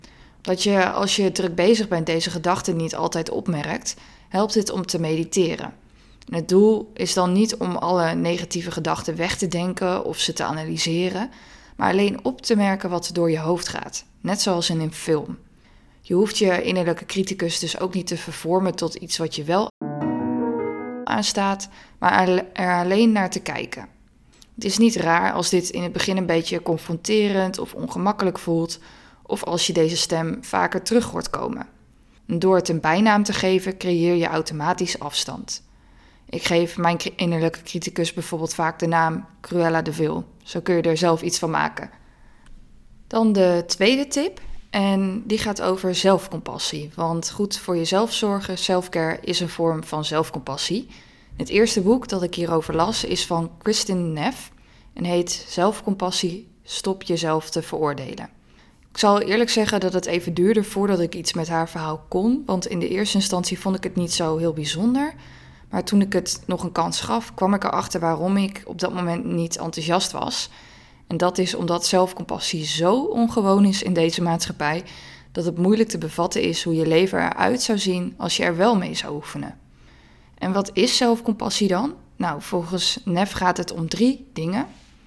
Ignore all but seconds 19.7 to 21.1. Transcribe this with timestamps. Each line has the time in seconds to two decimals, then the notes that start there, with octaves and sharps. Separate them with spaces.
19.81 D3
20.00 B2 D#4
20.19 B2
20.39 A#3
20.59 G#4
20.78 B3